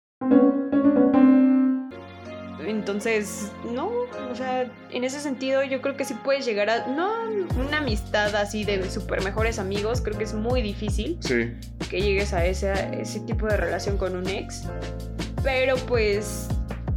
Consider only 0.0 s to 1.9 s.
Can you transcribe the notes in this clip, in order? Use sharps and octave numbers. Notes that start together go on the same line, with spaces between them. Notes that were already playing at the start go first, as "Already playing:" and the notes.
C4
B3 C#4
C#4
D4
B3 C#4
C4 D4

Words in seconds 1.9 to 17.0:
Entonces, no, o sea, en ese sentido yo creo que sí puedes llegar a, no, una amistad así de super mejores amigos, creo que es muy difícil Sí. que llegues a ese, ese tipo de relación con un ex, pero pues,